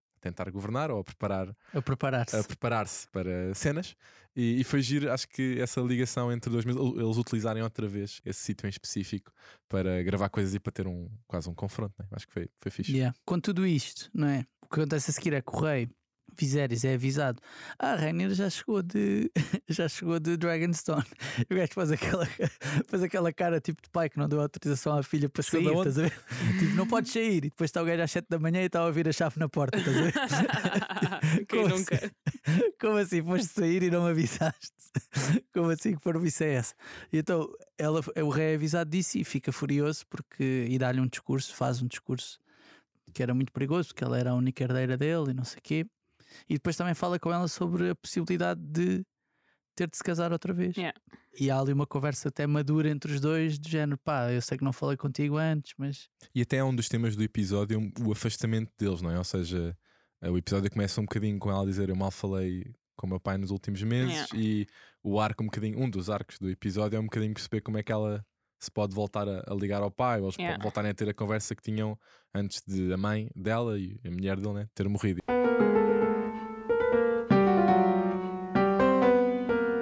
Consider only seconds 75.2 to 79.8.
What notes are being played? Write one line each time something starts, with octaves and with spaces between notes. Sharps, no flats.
B3 B4
A#3 A#4
G#3 G#4
A4
A#4
A3 A4
A#4
B4
A#3 A#4
G3 G4
F#4
F4
F#3 F#4
G3 G4
C4 C5
B3 B4
A#3 A#4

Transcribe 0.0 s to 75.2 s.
tentar governar ou a preparar A preparar-se. a preparar-se para cenas e, e foi giro, acho que essa ligação entre dois eles utilizarem outra vez esse sítio em específico para gravar coisas e para ter um quase um confronto, né? acho que foi, foi fixe. Yeah. Com tudo isto, não é? O que acontece a seguir é que o rei Viserys é avisado. Ah, Rainer já chegou de já chegou de Dragonstone. E o gajo faz aquela, faz aquela cara tipo de pai que não deu autorização à filha para Chegou sair, estás a ver? tipo, não podes sair. E depois está o gajo às 7 da manhã e está a ouvir a chave na porta, estás a ver? Quem Como nunca? assim? Como assim? Foste sair e não me avisaste? Como assim que parvoíce é essa? E então ela, o rei é avisado disso e fica furioso porque e dá-lhe um discurso, faz um discurso que era muito perigoso, porque ela era a única herdeira dele e não sei o quê. E depois também fala com ela sobre a possibilidade de ter de se casar outra vez. Yeah. E há ali uma conversa até madura entre os dois, do género, pá, eu sei que não falei contigo antes, mas E até é um dos temas do episódio o afastamento deles, não é? Ou seja, o episódio começa um bocadinho com ela a dizer eu mal falei com o meu pai nos últimos meses Yeah. e o arco um bocadinho, um dos arcos do episódio é um bocadinho perceber como é que ela se pode voltar a, a ligar ao pai, ou eles Yeah. voltarem a ter a conversa que tinham antes de a mãe dela e a mulher dele né, ter morrido.